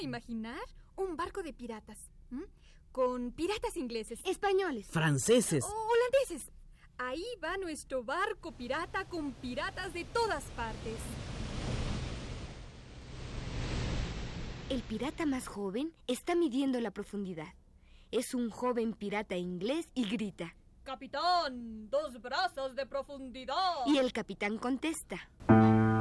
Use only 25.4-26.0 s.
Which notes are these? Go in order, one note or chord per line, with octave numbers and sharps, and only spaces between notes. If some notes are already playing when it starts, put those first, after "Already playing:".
A2 A3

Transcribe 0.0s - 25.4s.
imaginar un barco de piratas. ¿m? Con piratas ingleses. Españoles. Franceses. o holandeses. Ahí va nuestro barco pirata con piratas de todas partes. El pirata más joven está midiendo la profundidad. Es un joven pirata inglés y grita. Capitán, dos brazos de profundidad. Y el capitán contesta.